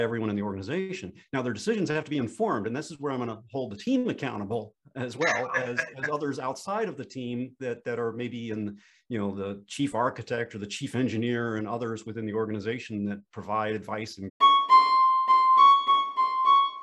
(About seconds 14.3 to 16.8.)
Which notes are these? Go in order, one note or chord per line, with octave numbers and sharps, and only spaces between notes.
C#6
C6
C6
C#6
C#6
C6
C#6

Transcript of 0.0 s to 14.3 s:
everyone in the organization. Now, their decisions have to be informed, and this is where I'm going to hold the team accountable as well as, as others outside of the team that that are maybe in, you know, the chief architect or the chief engineer and others within the organization that provide advice and